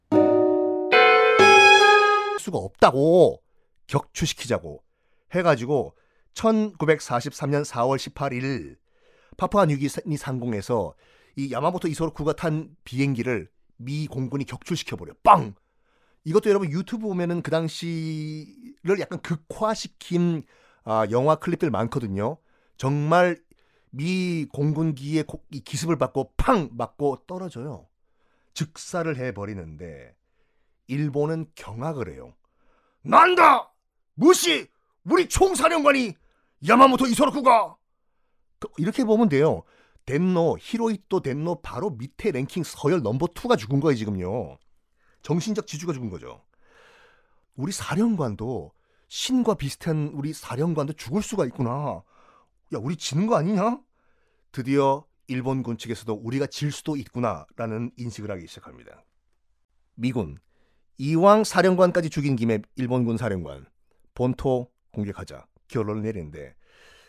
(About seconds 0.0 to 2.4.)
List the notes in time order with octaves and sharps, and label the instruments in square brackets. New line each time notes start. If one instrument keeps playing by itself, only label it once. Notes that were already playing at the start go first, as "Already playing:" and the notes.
[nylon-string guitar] D#4 F#4 D5
[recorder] A4 [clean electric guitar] B4 C5 F#5
[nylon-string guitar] G4 [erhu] G#5
[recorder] G#4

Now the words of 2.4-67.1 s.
수가 없다고 격추시키자고 해가지고 1943년 4월 18일 파푸아 뉴기니 상공에서 이 야마모토 이소로쿠가 탄 비행기를 미 공군이 격추시켜버려. 빵! 이것도 여러분 유튜브 보면은 그 당시를 약간 극화시킨 아, 영화 클립들 많거든요. 정말 미 공군기의 기습을 받고 팡 맞고 떨어져요. 즉사를 해버리는데 일본은 경악을 해요. 난다! 무시! 우리 총사령관이 야마모토 이소라쿠가 그, 이렇게 보면 돼요. 덴노, 히로이토 덴노 바로 밑에 랭킹 서열 넘버 2가 죽은 거예요, 지금요. 정신적 지주가 죽은 거죠. 우리 사령관도 신과 비슷한 우리 사령관도 죽을 수가 있구나. 야, 우리 지는 거 아니냐? 드디어 일본군 측에서도 우리가 질 수도 있구나라는 인식을 하기 시작합니다. 미군 이왕 사령관까지 죽인 김에 일본군 사령관 본토 공격하자 결론을 내리는데